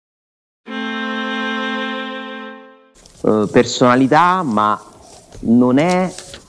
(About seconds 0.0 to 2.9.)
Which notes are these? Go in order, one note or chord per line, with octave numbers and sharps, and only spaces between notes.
A3 C4